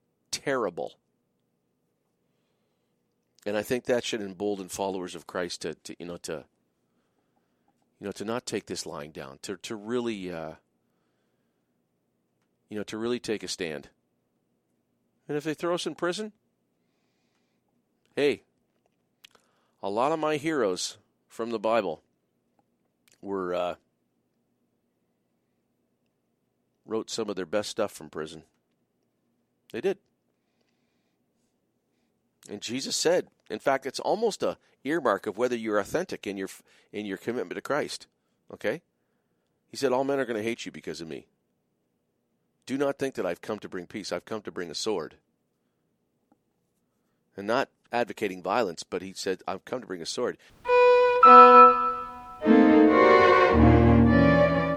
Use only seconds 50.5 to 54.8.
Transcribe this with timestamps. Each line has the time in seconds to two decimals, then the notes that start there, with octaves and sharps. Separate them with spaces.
50.67 B4
51.23 B3 B4 E6
52.42 A3 A#3 C4 D#4 A4
52.88 F#4 G4 A#4 C5 D5
53.56 D#2 A#2 A#3 C#4 D4
54.07 E3 C#4 D5